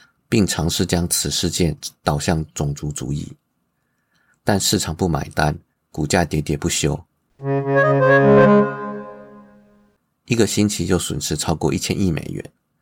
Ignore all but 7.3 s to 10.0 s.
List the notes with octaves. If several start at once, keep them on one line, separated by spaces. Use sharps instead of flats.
C#3
C#3
C#5
C#3 D#5
C#3 C5
C#5
G#3
C5
G#3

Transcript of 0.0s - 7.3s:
并尝试将此事件导向种族主义，但市场不买单，股价喋喋不休。